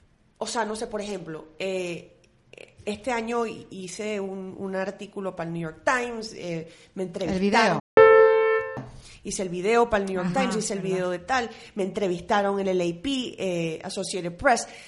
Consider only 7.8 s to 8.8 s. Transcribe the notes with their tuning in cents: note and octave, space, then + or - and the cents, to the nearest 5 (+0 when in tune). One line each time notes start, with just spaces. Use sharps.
A4 +10 C5 +0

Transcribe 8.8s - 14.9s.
video. Hice el video para el New York Ajá, Times, hice el video de tal, me entrevistaron en el AP, eh, Associated Press,